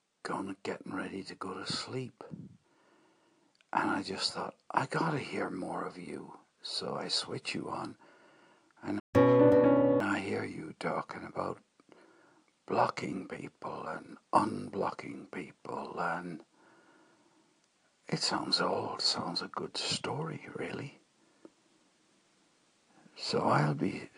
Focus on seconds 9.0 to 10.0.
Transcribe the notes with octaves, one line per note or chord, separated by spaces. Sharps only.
B2 C#4
D4
B2
C#4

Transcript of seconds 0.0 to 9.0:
gonna getting ready to go to sleep. And I just thought, I gotta hear more of you. So I switch you on, and